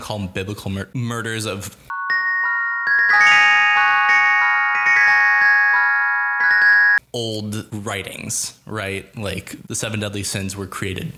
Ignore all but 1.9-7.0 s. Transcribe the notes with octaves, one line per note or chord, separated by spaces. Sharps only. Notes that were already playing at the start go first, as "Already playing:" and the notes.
Already playing: A#5 C#6 F#6
A#6
B5 F6
G#6
A#6
G#5 D#6 F#6 G#6 B6
A#6 C#7
F7
B6 D#7
G#5 C#6 F#6
A#6 C#7
B5 F6
B6 D#7
A#6 C#7
G#6 B6
G#5 C#6 F#6 A#6
G#6
B5 F6
B5 F#6 G#6 B6
A#6
G#6
G#6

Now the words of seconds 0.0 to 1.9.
to call them biblical mur- murders of